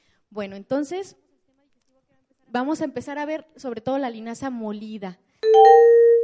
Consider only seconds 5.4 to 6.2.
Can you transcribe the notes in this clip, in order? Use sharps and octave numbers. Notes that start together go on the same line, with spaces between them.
A4
G5
A#4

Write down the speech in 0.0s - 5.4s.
Bueno, entonces vamos a empezar a ver sobre todo la linaza molida.